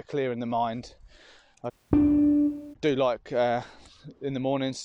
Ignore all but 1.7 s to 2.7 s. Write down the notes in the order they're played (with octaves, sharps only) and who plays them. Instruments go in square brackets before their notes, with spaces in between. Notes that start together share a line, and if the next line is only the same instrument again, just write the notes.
[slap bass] D4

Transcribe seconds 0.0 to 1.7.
of clearing the mind. I